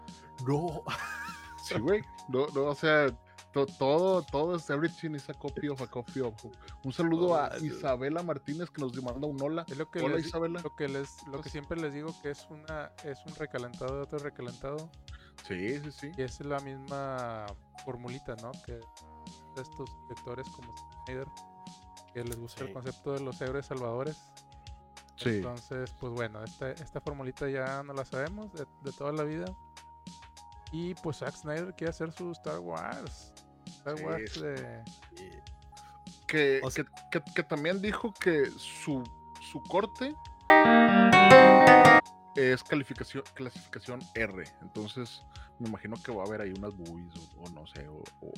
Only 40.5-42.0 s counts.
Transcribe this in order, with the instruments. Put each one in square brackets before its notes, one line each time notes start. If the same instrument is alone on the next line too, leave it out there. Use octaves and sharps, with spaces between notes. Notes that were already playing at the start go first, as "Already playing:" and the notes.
Already playing: [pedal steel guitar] D#4 [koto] G4
[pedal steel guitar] A#3
G3
[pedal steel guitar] G3 [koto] F#4
[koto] C4
[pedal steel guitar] D#4
D#4
[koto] B3
[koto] A#3 [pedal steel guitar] D#4